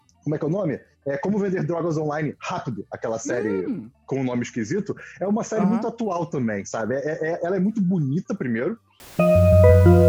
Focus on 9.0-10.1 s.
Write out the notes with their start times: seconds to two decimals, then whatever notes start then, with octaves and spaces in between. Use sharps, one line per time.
9.19 F3 D#5
9.35 F#2
9.52 F#2
9.64 B4
9.69 F#2
9.85 F3 F4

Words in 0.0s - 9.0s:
Como é que é o nome? É como vender drogas online rápido, aquela série Hum, com um nome esquisito, é uma série Aham. muito atual também, sabe? É- é- ela é muito bonita, primeiro.